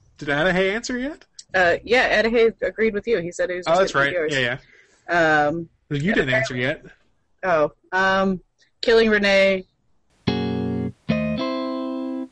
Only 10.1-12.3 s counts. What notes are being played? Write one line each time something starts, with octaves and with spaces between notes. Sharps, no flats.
B1 F#2 A#3 C#4 F#4 G#4
D#2 A3 C5 D#5
C4 E4 C5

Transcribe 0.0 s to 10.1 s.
Did Adahy answer yet? Uh, yeah, Adahy agreed with you. He said he was. Oh, that's right. Yeah, yeah. Um, You didn't answer yet. Oh, um, killing Renee,